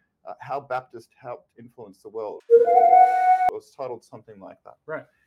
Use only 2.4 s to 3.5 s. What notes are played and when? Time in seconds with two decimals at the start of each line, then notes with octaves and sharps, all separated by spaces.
2.50 A#4
2.58 B4
2.66 F5
2.74 F#5
2.82 F5
2.90 F#5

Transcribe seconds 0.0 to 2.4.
uh, how Baptist helped influence the world.